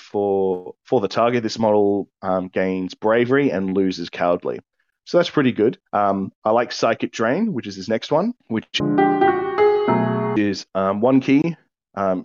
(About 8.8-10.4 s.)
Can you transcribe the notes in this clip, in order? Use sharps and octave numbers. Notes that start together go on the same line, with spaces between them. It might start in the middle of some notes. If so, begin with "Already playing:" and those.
Already playing: D3 F3 G#3
G4
G4
F#4
G#4
B2 F#3 A3